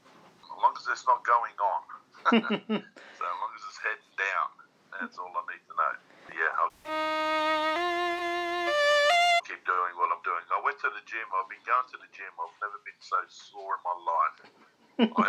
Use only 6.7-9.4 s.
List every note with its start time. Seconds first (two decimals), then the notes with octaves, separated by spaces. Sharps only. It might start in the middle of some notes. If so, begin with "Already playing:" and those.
6.88 D#4
7.76 F4
8.21 F4
8.67 D5
9.10 F5